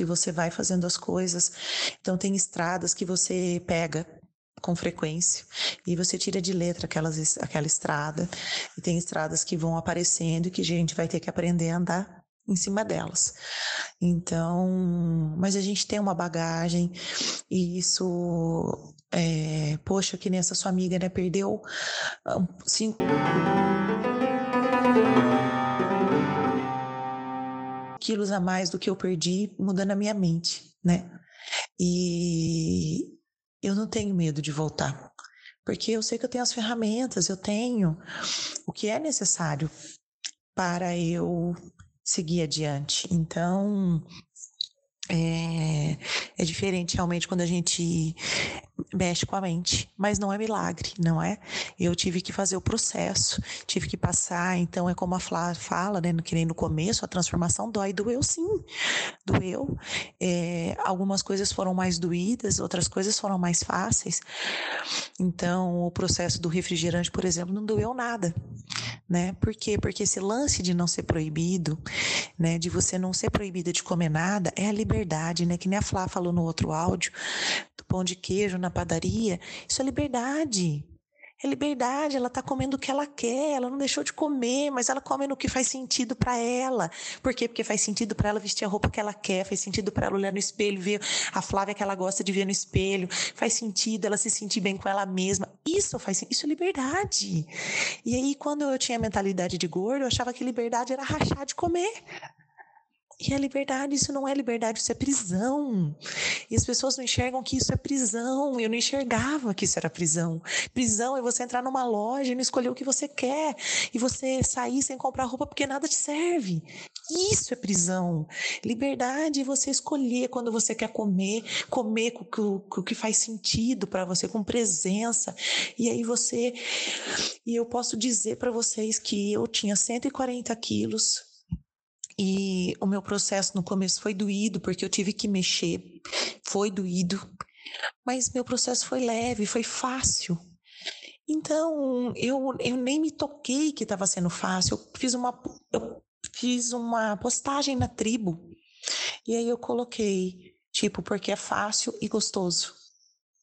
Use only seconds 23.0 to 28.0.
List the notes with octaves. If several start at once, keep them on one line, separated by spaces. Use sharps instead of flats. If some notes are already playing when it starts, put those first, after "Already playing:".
Already playing: C3 F#3 A3
D3
E3
F#3
G3
G3
A3
B3
C4
B3
C4
B3
B3
A3
C3
B2
C3
F#3
G3
F#3
C3
D3
D3
C3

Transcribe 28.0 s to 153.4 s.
quilos a mais do que eu perdi, mudando a minha mente, né? E eu não tenho medo de voltar, porque eu sei que eu tenho as ferramentas, eu tenho o que é necessário para eu seguir adiante. Então, é, é diferente realmente quando a gente mexe com a mente, mas não é milagre, não é? Eu tive que fazer o processo, tive que passar, então é como a Flá fala, né, que nem no começo, a transformação dói, doeu sim, doeu. É, algumas coisas foram mais doídas, outras coisas foram mais fáceis. Então, o processo do refrigerante, por exemplo, não doeu nada, né? Por quê? Porque esse lance de não ser proibido, né, de você não ser proibida de comer nada, é a liberdade, né? Que nem a Flá falou no outro áudio, do pão de queijo na padaria, isso é liberdade. É liberdade, ela está comendo o que ela quer, ela não deixou de comer, mas ela come no que faz sentido para ela. Por quê? Porque faz sentido para ela vestir a roupa que ela quer, faz sentido para ela olhar no espelho, ver a Flávia que ela gosta de ver no espelho, faz sentido ela se sentir bem com ela mesma. Isso faz isso é liberdade. E aí quando eu tinha mentalidade de gordo, eu achava que liberdade era rachar de comer. E a liberdade, isso não é liberdade, isso é prisão. E as pessoas não enxergam que isso é prisão. Eu não enxergava que isso era prisão. Prisão é você entrar numa loja e não escolher o que você quer. E você sair sem comprar roupa porque nada te serve. Isso é prisão. Liberdade é você escolher quando você quer comer, comer com o que faz sentido para você, com presença. E aí você. E eu posso dizer para vocês que eu tinha 140 quilos e o meu processo no começo foi doído, porque eu tive que mexer, foi doído, mas meu processo foi leve, foi fácil. Então, eu, eu nem me toquei que estava sendo fácil. Eu fiz uma, eu fiz uma postagem na tribo, e aí eu coloquei, tipo, porque é fácil e gostoso.